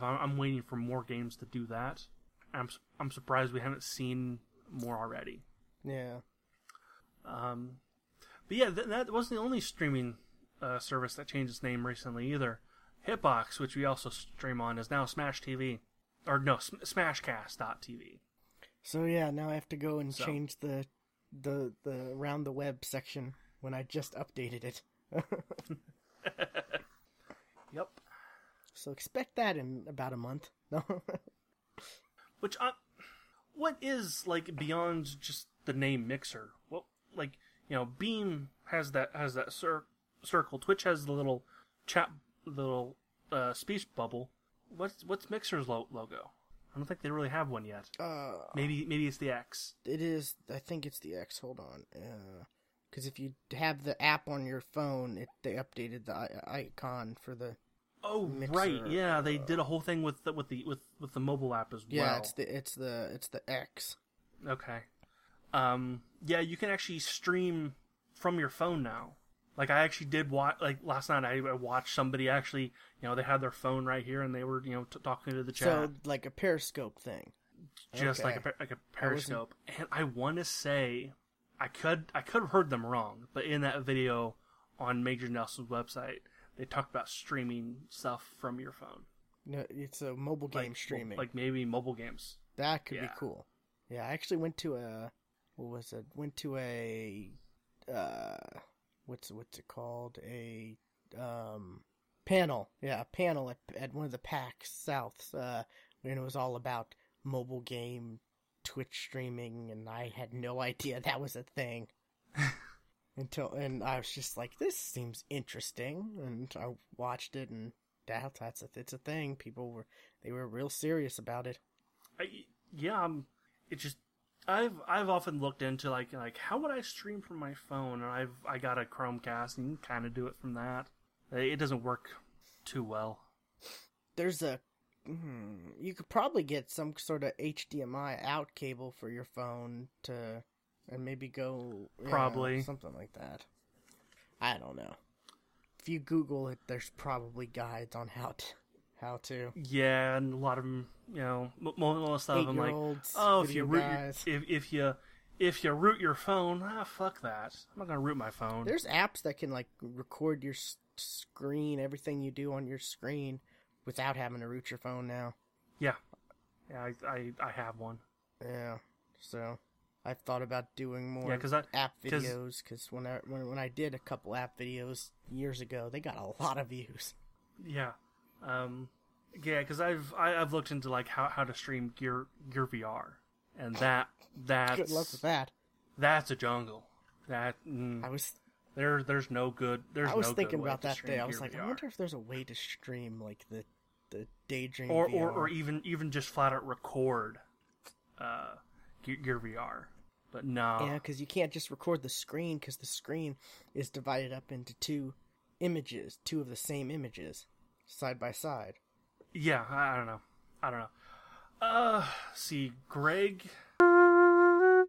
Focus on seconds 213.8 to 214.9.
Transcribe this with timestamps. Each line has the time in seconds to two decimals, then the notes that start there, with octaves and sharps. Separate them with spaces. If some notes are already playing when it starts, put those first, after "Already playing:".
Already playing: F4
214.60 F#4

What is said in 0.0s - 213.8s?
I'm, I'm waiting for more games to do that. I'm I'm surprised we haven't seen more already. Yeah. Um, but yeah, th- that wasn't the only streaming uh, service that changed its name recently either. Hitbox, which we also stream on, is now Smash TV, or no, Sm- Smashcast.tv. So yeah, now I have to go and So- change the the the around the web section when I just updated it. Yep. So expect that in about a month. No. Which I, what is like beyond just the name Mixer? Well, like you know, Beam has that has that cir- circle. Twitch has the little chat, little uh, speech bubble. What's what's Mixer's lo- logo? I don't think they really have one yet. uh, Maybe maybe it's the X. it is. I think it's the X. Hold on. Because if you have the app on your phone, it they updated the I- icon for the. Oh Mixer, right, yeah, they did a whole thing with the, with the with with the mobile app as Yeah, well. Yeah, it's the it's the it's the X. Okay. Um, yeah, you can actually stream from your phone now. Like I actually did watch. Like last night, I I watched somebody actually. You know, they had their phone right here and they were you know t- talking to the chat, So like a Periscope thing. just like a like a periscope. And I want to say, I could I could have heard them wrong, but in that video on Major Nelson's website, they talked about streaming stuff from your phone, No, it's a mobile game like, streaming. like maybe mobile games. That could be cool. Yeah, I actually went to a what was it? Went to a uh what's what's it called? A um panel. Yeah, a panel at at one of the PAX Souths uh and it was all about mobile game Twitch streaming and I had no idea that was a thing. Until and I was just like this seems interesting and I watched it and that that's a, it's a thing. People were they were real serious about it. I, yeah, um, it just I've I've often looked into like like how would I stream from my phone, and I've I got a Chromecast and you can kind of do it from that. It doesn't work too well. there's a hmm, you could probably get some sort of HDMI out cable for your phone to and maybe go yeah, Probably. something like that. I don't know. If you Google it, there's probably guides on how to how to. Yeah, and a lot of them, you know, most of them like, oh, if you re- guys. if if you if you root your phone, ah, fuck that. I'm not gonna root my phone. There's apps that can like record your s- screen, everything you do on your screen, without having to root your phone now. yeah, yeah, I, I, I have one. Yeah. So I've thought about doing more Yeah, 'cause I- app videos because when I when, when I did a couple app videos years ago, they got a lot of views. Yeah, um, yeah, because I've I, I've looked into like how, how to stream Gear Gear VR, and that that's Good luck with that. that's a jungle. That mm, I was there there's no good. There's I was no thinking about that day. I was Gear like, I wonder if there's a way to stream like the the daydream or, VR. or or even even just flat out record uh Gear, Gear VR. But no, Yeah, because you can't just record the screen because the screen is divided up into two images, two of the same images, side by side. Yeah, I, don't know. I don't know. Uh, see, Greg.